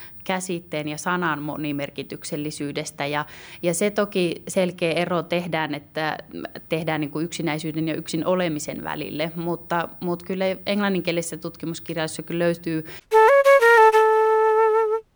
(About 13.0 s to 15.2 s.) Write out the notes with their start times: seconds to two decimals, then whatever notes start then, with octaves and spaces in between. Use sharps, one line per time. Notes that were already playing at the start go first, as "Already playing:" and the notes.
13.12 A4
13.29 C#5
13.44 C#5
13.61 A#4
13.78 A4
13.93 A4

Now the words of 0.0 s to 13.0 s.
käsitteen ja sanan monimerkityksellisyydestä. Ja, ja se toki selkeä ero tehdään, että tehdään niin kuin yksinäisyyden ja yksin olemisen välille, mutta, mutta kyllä englanninkielisessä tutkimuskirjassa kyllä löytyy